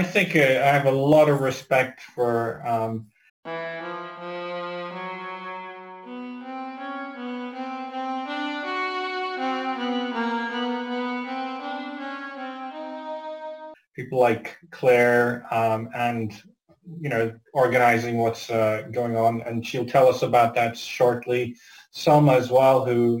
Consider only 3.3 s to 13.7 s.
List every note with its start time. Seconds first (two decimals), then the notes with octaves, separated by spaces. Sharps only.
3.45 E3
3.82 F3
4.19 F3
4.93 F#3
6.05 B3
6.43 C4
6.79 C#4
7.16 B3
7.53 C4
7.91 C4
8.27 D4
8.65 F#4
9.39 C4
9.77 B3
10.14 A#3
10.51 B3
10.88 B3
11.26 C4
11.62 D4
11.99 C#4
12.37 C4
12.73 D#4